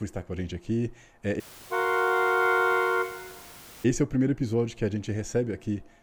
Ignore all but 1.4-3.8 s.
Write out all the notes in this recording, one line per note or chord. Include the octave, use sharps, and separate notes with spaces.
F#4 A#4 F5 F#5 C6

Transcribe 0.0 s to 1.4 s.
estar com a gente aqui. É,